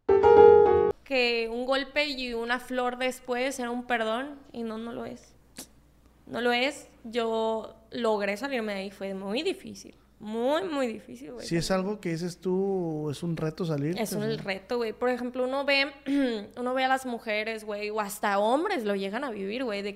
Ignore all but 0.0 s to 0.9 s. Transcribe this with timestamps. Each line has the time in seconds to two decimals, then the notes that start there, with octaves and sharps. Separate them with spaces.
0.09 G4 A4
0.23 G#4 A#4
0.37 G#4 A#4
0.66 F#4 G#4